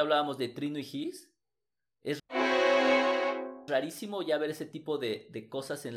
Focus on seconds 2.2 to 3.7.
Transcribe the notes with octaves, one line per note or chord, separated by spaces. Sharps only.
C4 E4 F#4 G#4 C5 C#5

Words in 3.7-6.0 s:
rarísimo ya ver ese tipo de, de cosas en